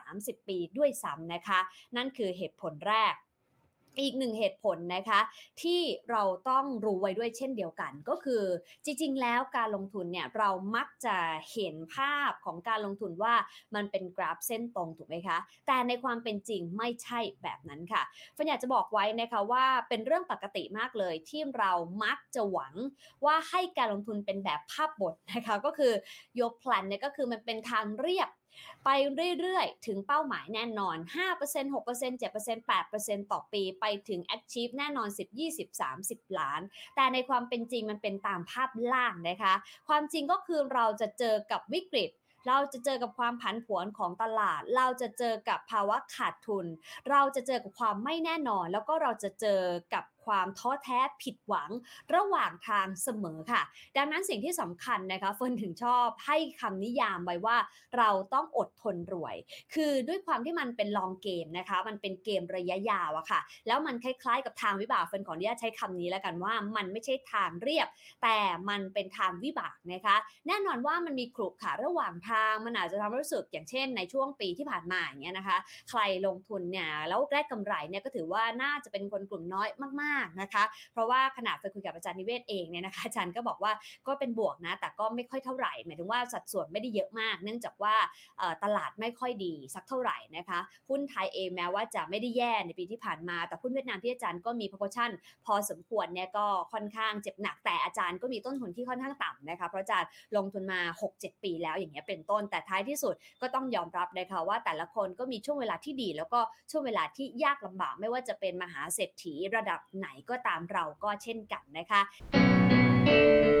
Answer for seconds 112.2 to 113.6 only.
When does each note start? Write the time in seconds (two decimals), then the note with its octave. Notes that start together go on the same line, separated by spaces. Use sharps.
112.33 B1 A2 F#3 B3 C#4
112.70 B1 A2 F#3 B3
113.06 D2 D3 A3 D4
113.43 D3 A3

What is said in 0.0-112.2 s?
30 ปีด้วยซ้ำนะคะ นั่นคือเหตุผลแรกอีกหนึ่งเหตุผลนะคะที่เราต้องรู้ไว้ด้วยเช่นเดียวกัน ก็คือจริง ๆ แล้วการลงทุนเนี่ยเรามักจะเห็นภาพของการลงทุนว่ามันเป็นกราฟเส้นตรงถูกไหมคะแต่ในความเป็นจริงไม่ใช่แบบนั้นค่ะฟันอยากจะบอกไว้นะคะว่าเป็นเรื่องปกติมากเลยที่เรามักจะหวังว่าให้การลงทุนเป็นแบบภาพบทนะคะ ก็คือยกแพลนเนี่ยก็คือมันเป็นทางเรียบไปเรื่อยๆ ถึงเป้าหมายแน่นอน 5% 6% 7% 8%ต่อปี ไปถึง achieve แน่นอน 10 20 30 ล้าน แต่ในความเป็นจริงมันเป็นตามภาพล่างนะคะความจริงก็คือเราจะเจอกับวิกฤตเราจะเจอกับความผันผวนของตลาด เราจะเจอกับภาวะขาดทุนเราจะเจอกับความไม่แน่นอน แล้วก็เราจะเจอกับ ความท้อแท้ผิดหวังระหว่างทางเสมอค่ะดังนั้นสิ่งที่สำคัญนะคะเฟิร์นถึงชอบให้คำนิยามไว้ว่าเราต้องอดทนรวยคือด้วยความที่มันเป็นลองเกมนะคะ มันเป็นเกมระยะยาวอะค่ะ แล้วมันคล้ายๆกับทางวิบากเฟิร์นขออนุญาตใช้คำนี้แล้วกันว่ามันไม่ใช่ทางเรียบแต่มันเป็นทางวิบากนะคะแน่นอนว่ามันมีขรุขระระหว่างทางมันอาจจะทำให้รู้สึกอย่างเช่น ในช่วงปีที่ผ่านมาอย่างเงี้ยนะคะใครลงทุนเนี่ยแล้วได้กำไรเนี่ยก็ถือว่าน่าจะเป็นคนกลุ่มน้อยมากๆนะคะ เพราะว่าขนาดไปคุยกับอาจารย์นิเวศเองเนี่ยนะคะอาจารย์ก็บอกว่าก็เป็นบวกนะ แต่ก็ไม่ค่อยเท่าไหร่ หมายถึงว่าสัดส่วนไม่ได้เยอะมาก เนื่องจากว่าตลาดไม่ค่อยดีสักเท่าไหร่นะคะ หุ้นไทยเองแม้ว่าจะไม่ได้แย่ในปีที่ผ่านมา แต่หุ้นเวียดนามที่อาจารย์ก็มี proportion พอสมควรเนี่ยก็ค่อนข้างเจ็บหนักแต่อาจารย์ก็มีต้นทุนที่ค่อนข้างต่ำนะคะเพราะอาจารย์ลงทุนมา 6-7 ปีแล้วอย่างเงี้ยเป็นต้น แต่ท้ายที่สุดก็ต้องยอมรับนะคะว่าแต่ละคนก็มีช่วงเวลาที่ดี แล้วก็ช่วงเวลาที่ยากลำบากไม่ว่าจะเป็นมหาเศรษฐีระดับไหนก็ตามเราก็เช่นกันนะคะ